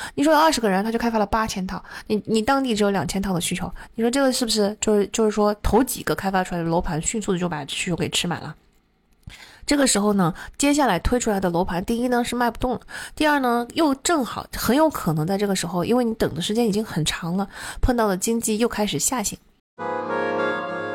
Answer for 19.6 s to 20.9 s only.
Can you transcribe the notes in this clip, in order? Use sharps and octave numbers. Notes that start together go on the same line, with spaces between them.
G#2 F3 A#3 G#4 B4
A#4 C#5
C#5 F5
G#2 F3 A#3 C#5 F5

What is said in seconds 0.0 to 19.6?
你说有二十个人，他就开发了八千套。你你当地只有两千套的需求，你说这个是不是就是就是说头几个开发出来的楼盘迅速的就把需求给吃满了？这个时候呢，接下来推出来的楼盘，第一呢是卖不动了，第二呢又正好很有可能在这个时候，因为你等的时间已经很长了，碰到了经济又开始下行，